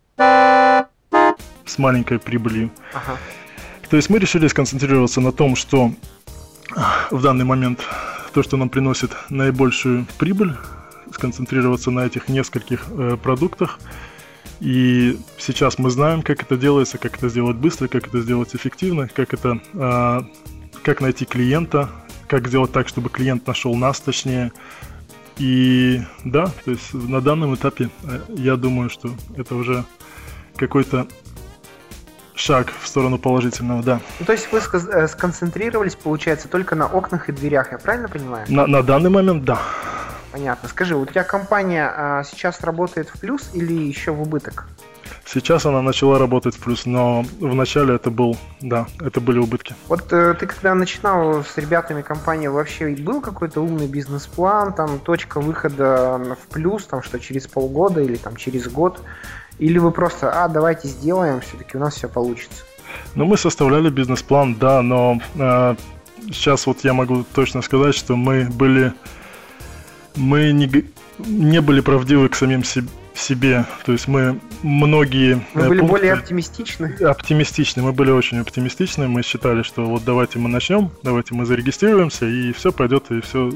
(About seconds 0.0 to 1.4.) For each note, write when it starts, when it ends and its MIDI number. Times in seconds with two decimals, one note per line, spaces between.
0.20 0.79 60
0.20 0.79 71
0.20 0.79 74
1.13 1.29 63
1.13 1.29 65
1.13 1.29 68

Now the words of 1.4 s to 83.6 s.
с маленькой прибылью. Ага. То есть мы решили сконцентрироваться на том, что в данный момент то, что нам приносит наибольшую прибыль, сконцентрироваться на этих нескольких э, продуктах– и сейчас мы знаем, как это делается, как это сделать быстро, как это сделать эффективно, как это, э, как найти клиента, как сделать так, чтобы клиент нашел нас, точнее. И да, то есть на данном этапе э, я думаю, что это уже какой-то шаг в сторону положительного, да. Ну, то есть вы э, сконцентрировались, получается, только на окнах и дверях, я правильно понимаю? На, на данный момент, да. Понятно. Скажи, у тебя компания а, сейчас работает в плюс или еще в убыток? Сейчас она начала работать в плюс, но в начале это был, да, это были убытки. Вот э, ты когда начинал с ребятами компании, вообще был какой-то умный бизнес-план, там точка выхода в плюс, там что через полгода или там через год, или вы просто, а давайте сделаем, все-таки у нас все получится? Ну мы составляли бизнес-план, да, но э, сейчас вот я могу точно сказать, что мы были мы не, не были правдивы к самим себе. То есть мы многие... Мы э, были пункты, более оптимистичны? Оптимистичны. Мы были очень оптимистичны. Мы считали, что вот давайте мы начнем, давайте мы зарегистрируемся, и все пойдет, и все,